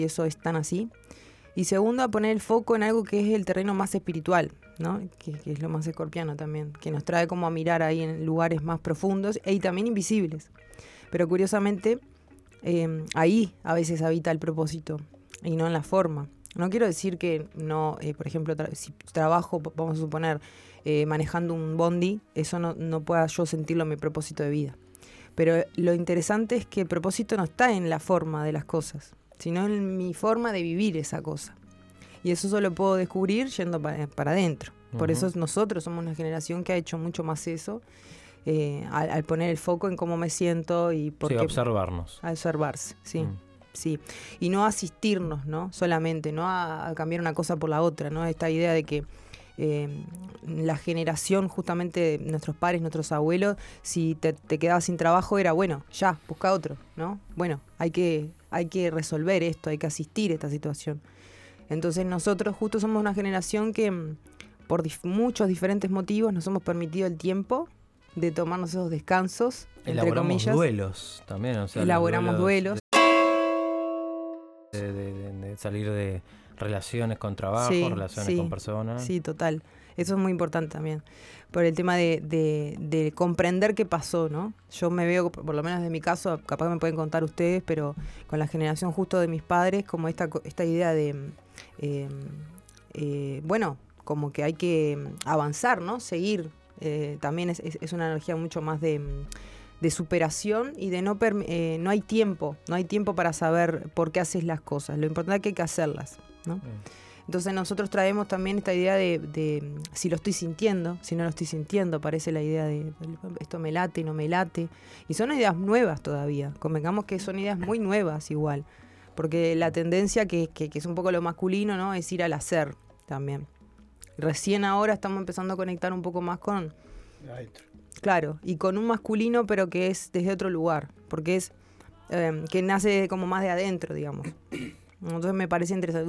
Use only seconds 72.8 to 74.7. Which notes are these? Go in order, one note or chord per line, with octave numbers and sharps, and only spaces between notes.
E4 C5 C#5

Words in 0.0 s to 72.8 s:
eso es tan así. Y segundo, a poner el foco en algo que es el terreno más espiritual, ¿no? Que, es lo más escorpiano también, que nos trae como a mirar ahí en lugares más profundos y también invisibles. Pero curiosamente, eh, ahí a veces habita el propósito y no en la forma. No quiero decir que no, eh, por ejemplo, si trabajo, vamos a suponer, eh, manejando un bondi, eso no, no pueda yo sentirlo en mi propósito de vida. Pero lo interesante es que el propósito no está en la forma de las cosas, sino en mi forma de vivir esa cosa. Y eso solo puedo descubrir yendo para, para adentro. Por Ujú. eso nosotros somos una generación que ha hecho mucho más eso, eh, al, al poner el foco en cómo me siento y por Sí, qué... observarnos. a observarse, sí. Mm. Sí, y no asistirnos, ¿no? Solamente, no a, a cambiar una cosa por la otra, ¿no? Esta idea de que eh, la generación, justamente de nuestros padres, nuestros abuelos, si te, te quedabas sin trabajo era, bueno, ya, busca otro, ¿no? Bueno, hay que, hay que resolver esto, hay que asistir a esta situación. Entonces nosotros justo somos una generación que mm, por dif- muchos diferentes motivos nos hemos permitido el tiempo de tomarnos esos descansos, entre comillas. duelos también, o sea, Elaboramos duelos.